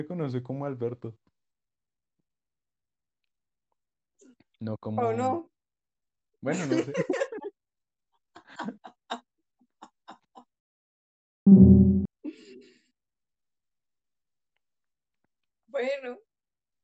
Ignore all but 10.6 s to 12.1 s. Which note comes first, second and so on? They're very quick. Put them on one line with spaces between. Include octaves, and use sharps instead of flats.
G3 F#3 B2 F2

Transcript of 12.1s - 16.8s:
Bueno,